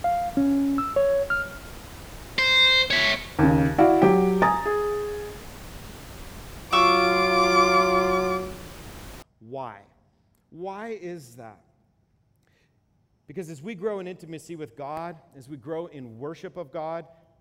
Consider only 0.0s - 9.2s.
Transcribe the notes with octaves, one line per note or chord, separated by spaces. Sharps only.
F5
C#4
E6
C#5
F6
C5
C#5 E5
D#2 C#3
E4 F#4 D5 F5
F#3 G4
G#5 A#5 D#6 A6
G#4
F#3 F4 C#6 D6 E6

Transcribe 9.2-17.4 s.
why. Why is that? Because as we grow in intimacy with God, as we grow in worship of God,